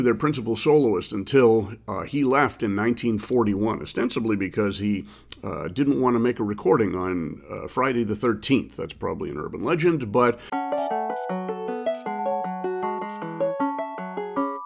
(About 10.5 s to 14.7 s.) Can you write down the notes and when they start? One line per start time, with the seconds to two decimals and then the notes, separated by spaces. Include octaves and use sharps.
10.52 C#4 F#5 A5
10.72 D5
10.78 E5 G#5
10.90 A3 F#5 A5
11.10 B4
11.29 F#3
11.48 A4
11.68 B3
11.86 E5
12.06 G#3 F#5 A5
12.19 F#5 A5
12.26 C#5
12.31 F#5 A5
12.44 F#3
12.64 F#4
12.83 G#3 A5 C#6
13.01 G#3
13.22 E3
13.40 C#5
13.60 C#4 A5 C#6
13.78 E5
13.98 F#3
14.17 G#4
14.36 C#4 B5 D6